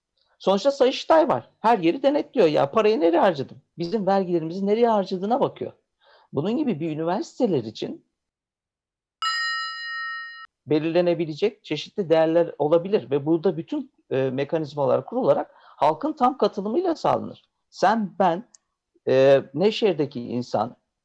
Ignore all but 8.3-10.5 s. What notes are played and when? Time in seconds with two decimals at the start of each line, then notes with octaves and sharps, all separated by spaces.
9.22 E6 A#6